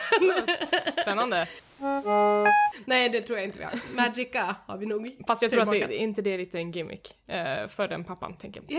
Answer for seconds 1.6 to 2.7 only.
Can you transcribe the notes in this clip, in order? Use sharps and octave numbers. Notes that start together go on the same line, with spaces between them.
C#4
G#3 G#4
G#5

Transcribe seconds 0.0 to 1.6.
Spännande.